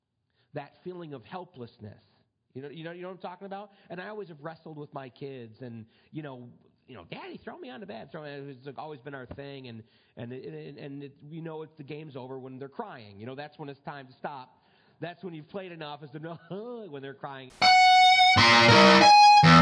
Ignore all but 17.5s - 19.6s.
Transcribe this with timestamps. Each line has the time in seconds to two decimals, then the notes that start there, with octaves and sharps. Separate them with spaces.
17.62 F#5
18.37 A#2 C6
18.68 E4 A#4
19.02 G#5
19.43 E2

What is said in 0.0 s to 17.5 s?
That feeling of helplessness. You know, you know, you know what I'm talking about. And I always have wrestled with my kids, and you know, you know, Daddy, throw me on the bed. Throw me. It's always been our thing, and and and, and it, you know, it's the game's over when they're crying. You know, that's when it's time to stop that's when you've played enough is to know when they're crying.